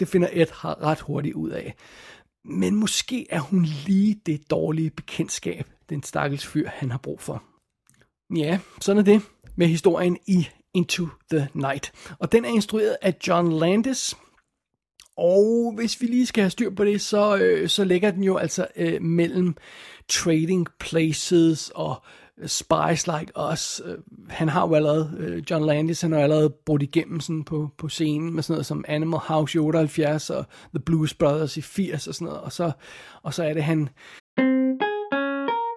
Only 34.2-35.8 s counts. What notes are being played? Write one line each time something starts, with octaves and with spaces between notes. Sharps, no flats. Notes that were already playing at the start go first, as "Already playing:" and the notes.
C4
G#4
C#4
A#4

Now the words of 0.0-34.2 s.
Det finder Ed har ret hurtigt ud af. Men måske er hun lige det dårlige bekendtskab, den stakkels fyr, han har brug for. Ja, sådan er det med historien i Into the Night. Og den er instrueret af John Landis. Og hvis vi lige skal have styr på det, så, øh, så ligger den jo altså øh, mellem Trading Places og Spies Like Us. Øh, han har jo allerede, øh, John Landis, han har allerede brudt igennem sådan på, på scenen med sådan noget som Animal House i 78 og The Blues Brothers i 80 og sådan noget. Og så, og så er det han,